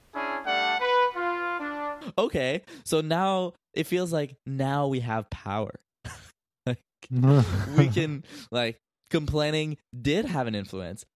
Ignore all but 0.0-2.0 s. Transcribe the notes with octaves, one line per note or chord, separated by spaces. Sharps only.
C#4 D4 E4 G#4
G3 A3 D4 F#5
B4
F4
D4